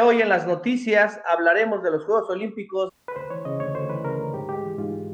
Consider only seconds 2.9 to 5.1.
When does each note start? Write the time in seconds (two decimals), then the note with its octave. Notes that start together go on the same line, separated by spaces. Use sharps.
3.08 B4
3.16 D2 C5
3.30 E3 C#5
3.45 C#3 D#5
3.60 D2 C#5
3.75 D2 C5
3.90 E3 B4
4.05 C#3 A#4
4.19 D2
4.34 G#2 G4
4.49 G#3 G4
4.63 E3
4.78 G#2 F4